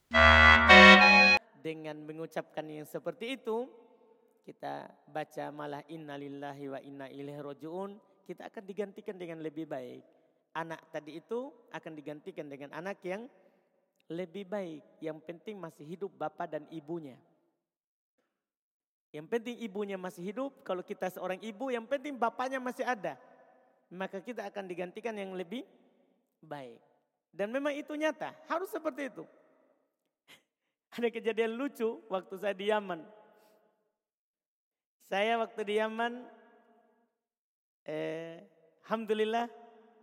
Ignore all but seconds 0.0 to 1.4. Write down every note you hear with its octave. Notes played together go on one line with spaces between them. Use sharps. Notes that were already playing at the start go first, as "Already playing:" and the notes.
D#2 E5
G3 F#4 C5 D#5 F#5
G#5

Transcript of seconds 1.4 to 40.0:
dengan mengucapkan yang seperti itu, kita baca malah innalillahi wa inna ilaihi rojiun, kita akan digantikan dengan lebih baik. Anak tadi itu akan digantikan dengan anak yang lebih baik. Yang penting masih hidup bapak dan ibunya. Yang penting ibunya masih hidup, kalau kita seorang ibu yang penting bapaknya masih ada. Maka kita akan digantikan yang lebih baik. Dan memang itu nyata, harus seperti itu. Ada kejadian lucu waktu saya di Yaman. Saya waktu di Yaman, eh, Alhamdulillah